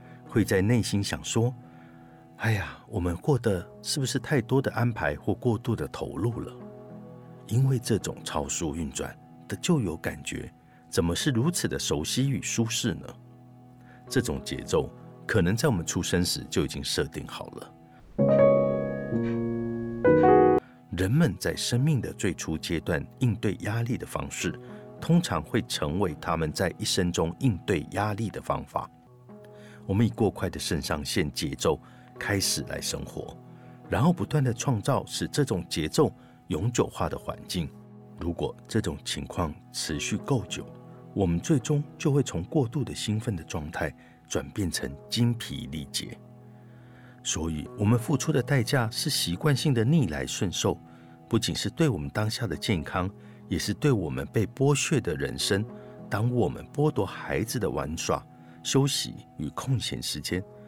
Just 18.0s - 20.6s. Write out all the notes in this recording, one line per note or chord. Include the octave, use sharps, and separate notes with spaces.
C#3 G#3 B3 C#5
D#5
C#5
A#2 A#3
F#2 D#3 A#3 B4
F#4
G#4